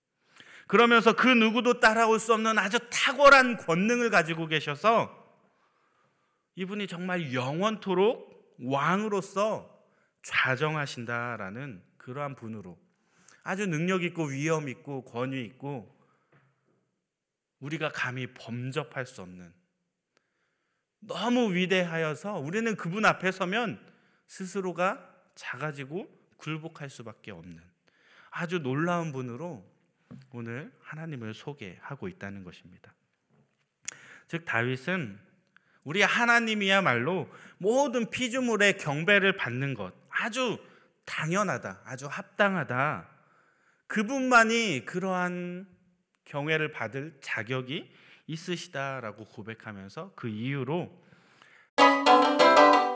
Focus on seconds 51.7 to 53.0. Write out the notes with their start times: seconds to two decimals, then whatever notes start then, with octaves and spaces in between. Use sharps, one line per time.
51.78 C#4 C#5 D#5 B5
52.06 D3 B3 C#4
52.22 C4 D4
52.39 G3 C4 E4 C5
52.56 D3 G3 G4 B4
52.73 B3 G4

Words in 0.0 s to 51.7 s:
그러면서 그 누구도 따라올 수 없는 아주 탁월한 권능을 가지고 계셔서 이분이 정말 영원토록 왕으로서 좌정하신다라는 그러한 분으로 아주 능력 있고 위엄 있고 권위 있고 우리가 감히 범접할 수 없는 너무 위대하여서 우리는 그분 앞에 서면 스스로가 작아지고 굴복할 수밖에 없는 아주 놀라운 분으로 오늘 하나님을 소개하고 있다는 것입니다. 즉 다윗은 우리 하나님이야말로 모든 피조물의 경배를 받는 것, 아주 당연하다, 아주 합당하다. 그분만이 그러한 경외를 받을 자격이 있으시다라고 고백하면서 그 이유로